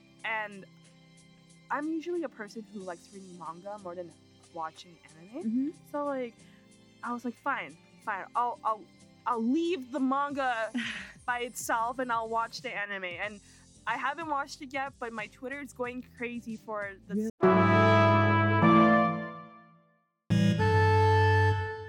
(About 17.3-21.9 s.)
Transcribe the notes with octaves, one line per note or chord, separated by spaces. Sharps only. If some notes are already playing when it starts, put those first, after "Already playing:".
G#2 D3 F#3 E4 F#4 G#4 D5 E5
E3 A3 D5 F5 C6 D6
A2 E3 G3
G2 A4